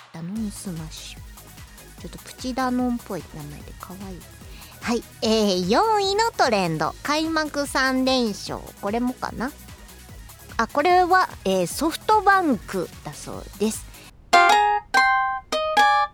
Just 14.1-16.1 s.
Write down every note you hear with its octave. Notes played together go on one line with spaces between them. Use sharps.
F4 G4 F5
G#4 A#5
G5 C6
D#5
D5 G#5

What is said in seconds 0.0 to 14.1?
ダノンスマッシュ。ちょっとプチダノンっぽい名前で可愛い。はい。えー、4位のトレンド。開幕3連勝。これもかな？あ、これは、えー、ソフトバンクだそうです。